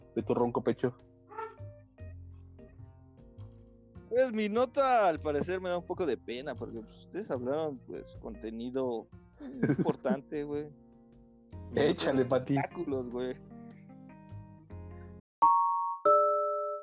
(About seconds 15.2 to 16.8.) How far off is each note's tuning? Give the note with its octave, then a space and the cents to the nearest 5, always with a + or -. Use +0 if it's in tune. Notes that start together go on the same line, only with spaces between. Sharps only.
A#5 +0 C#6 +0
G#4 +10 D5 +15 E6 +0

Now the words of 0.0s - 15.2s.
de tu ronco pecho. Pues mi nota al parecer me da un poco de pena porque pues, ustedes hablaron pues contenido importante, güey. Échale, Pati. Güey.